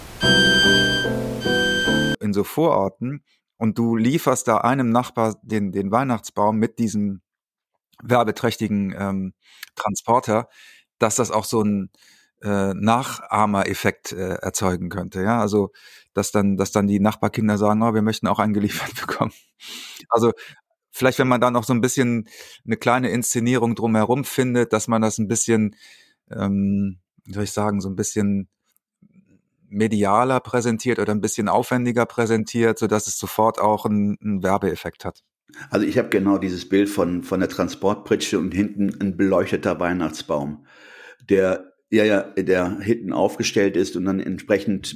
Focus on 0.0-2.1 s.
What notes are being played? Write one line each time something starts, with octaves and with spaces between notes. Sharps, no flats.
C2 C3 F#3 B3 E4 G6
C2 B2 G3 D4 G4
B2 A3 C4
G2 E3 B3 F#4 G6
D2 D3 A3 C4 E4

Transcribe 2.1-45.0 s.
in so Vororten, und du lieferst da einem Nachbar den, den Weihnachtsbaum mit diesem werbeträchtigen ähm, Transporter, dass das auch so ein äh, Nachahmereffekt äh, erzeugen könnte. Ja, also dass dann, dass dann die Nachbarkinder sagen, oh, wir möchten auch einen geliefert bekommen. Also vielleicht, wenn man da noch so ein bisschen eine kleine Inszenierung drumherum findet, dass man das ein bisschen, ähm, wie soll ich sagen, so ein bisschen medialer präsentiert oder ein bisschen aufwendiger präsentiert, so dass es sofort auch einen, einen Werbeeffekt hat. Also ich habe genau dieses Bild von, von der Transportpritsche und hinten ein beleuchteter Weihnachtsbaum, der ja, ja, der hinten aufgestellt ist und dann entsprechend